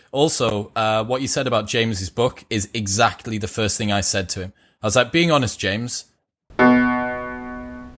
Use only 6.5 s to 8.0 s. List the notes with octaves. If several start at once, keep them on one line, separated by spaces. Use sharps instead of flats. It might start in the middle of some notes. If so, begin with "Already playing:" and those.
B2